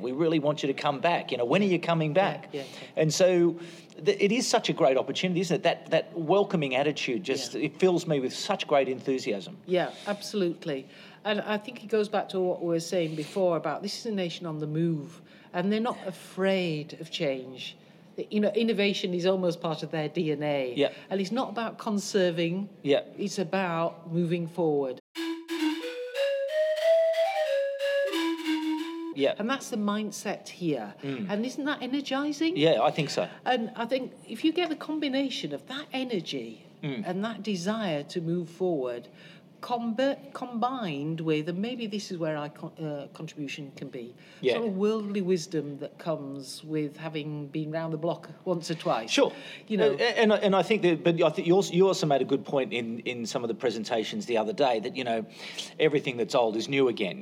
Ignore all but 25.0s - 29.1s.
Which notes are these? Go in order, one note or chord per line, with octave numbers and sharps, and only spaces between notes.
E4
E4
D#4
E4
B4
C#5
D#5
D#5
E5
E5
G5
D#5
C#5
C#5
G4
E4
E4
D#4
D#4
E4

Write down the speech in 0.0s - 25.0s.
We really want you to come back. You know, when are you coming back?" Yeah, yeah, And so, th- it is such a great opportunity, isn't it? That that welcoming attitude just Yeah. it fills me with such great enthusiasm. Yeah, absolutely. And I think it goes back to what we were saying before about this is a nation on the move, and they're not afraid of change. You know, innovation is almost part of their DNA. Yeah. And it's not about conserving. Yeah. It's about moving forward.